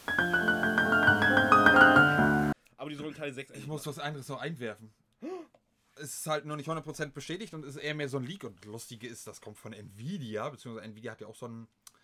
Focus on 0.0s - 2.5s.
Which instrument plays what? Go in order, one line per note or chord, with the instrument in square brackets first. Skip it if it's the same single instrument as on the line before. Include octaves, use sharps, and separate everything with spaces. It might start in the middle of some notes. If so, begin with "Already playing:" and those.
[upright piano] G#6
F3 G6
F#6
A3
F#6
A3 G6
G6
A3
F6
G6
G#2 F#6
G#6
C4
G6
G#3 D#6
G6
C4 F6
F#6
D3 F6
D2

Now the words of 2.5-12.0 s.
Aber die sollen Teil 6 Ich muss was anderes noch einwerfen. Es ist halt noch nicht 100% bestätigt und ist eher mehr so ein Leak. Und das Lustige ist, das kommt von Nvidia, beziehungsweise Nvidia hat ja auch so einen,